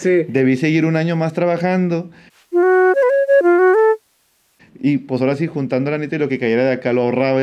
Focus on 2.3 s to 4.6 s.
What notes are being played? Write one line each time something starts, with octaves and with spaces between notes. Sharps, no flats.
F4
F#4
C#5
B4
C#5
C#5
F4
F#4
A4